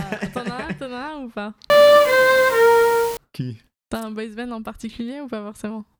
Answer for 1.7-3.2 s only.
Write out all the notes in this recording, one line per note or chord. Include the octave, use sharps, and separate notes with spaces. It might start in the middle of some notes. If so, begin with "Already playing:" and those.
Already playing: D5
C5
A#4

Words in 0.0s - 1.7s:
t'en as un, t'en as un ou pas?